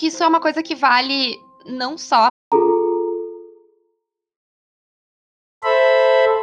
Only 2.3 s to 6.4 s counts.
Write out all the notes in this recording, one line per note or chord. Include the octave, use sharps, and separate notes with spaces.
F4 G#4 A4 A#5
A4 C5 E5 B5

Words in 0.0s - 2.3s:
que isso é uma coisa que vale não só